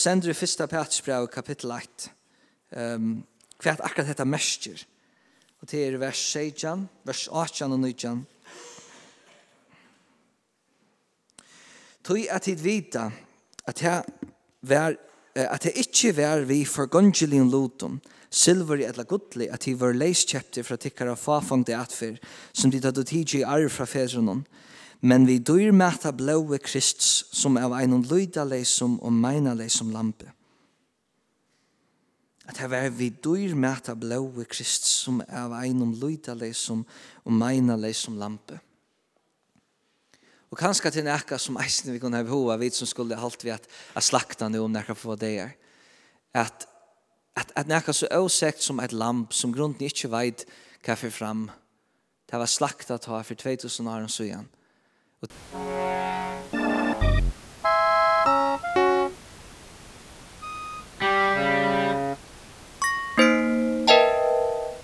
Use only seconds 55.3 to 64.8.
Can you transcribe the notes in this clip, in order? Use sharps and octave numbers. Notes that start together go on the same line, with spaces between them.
C#3 F#3
A2 G#3 A#3 D4 A5
F1 F#2 D#5 D6
E5 G#5 C6
C#4 A#5 E6
F5
C#4 F#4
D#6
G3 G4
C#3
C#6 A#6
A#3 D#4 C5 B6 C7 D7
A#4 B4 D#5 E5 G5 A5